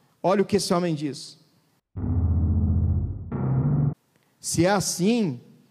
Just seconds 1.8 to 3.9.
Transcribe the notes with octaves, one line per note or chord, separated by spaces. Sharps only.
G1 E2 G2
C3 G3 A#3
D#1 B2 D3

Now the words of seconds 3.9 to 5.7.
Se é assim